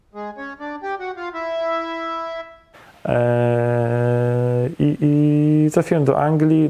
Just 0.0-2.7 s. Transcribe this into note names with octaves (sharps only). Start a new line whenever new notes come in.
G#3 G#4
C#4 C#5
D4 D5
G4 G5
F#4 F#5
F4 F5
E4 E5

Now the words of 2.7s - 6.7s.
E, i, I trafiłem do Anglii.